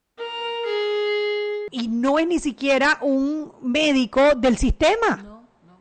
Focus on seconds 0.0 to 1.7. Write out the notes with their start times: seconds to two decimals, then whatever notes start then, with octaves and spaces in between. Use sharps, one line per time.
0.18 A#4
0.66 G#4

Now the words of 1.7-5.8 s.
y no es ni siquiera un médico del sistema.